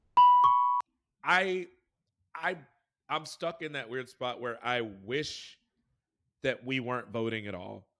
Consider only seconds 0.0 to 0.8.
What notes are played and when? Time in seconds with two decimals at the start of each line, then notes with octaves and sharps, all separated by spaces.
0.17 B5
0.44 C#6